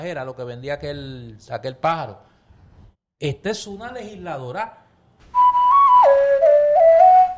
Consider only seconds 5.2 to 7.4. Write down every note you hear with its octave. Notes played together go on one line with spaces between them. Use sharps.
B5
B5
C#6
B5
C#5
E5
D5
F#5
E5
F#5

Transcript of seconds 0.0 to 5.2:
era lo que vendía aquel, aquel pájaro. Esta es una legisladora